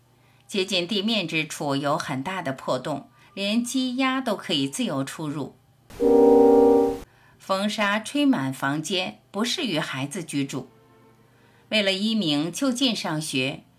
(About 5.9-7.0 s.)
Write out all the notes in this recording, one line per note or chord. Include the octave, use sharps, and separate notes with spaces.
B3 C#4 D4 G4 A#4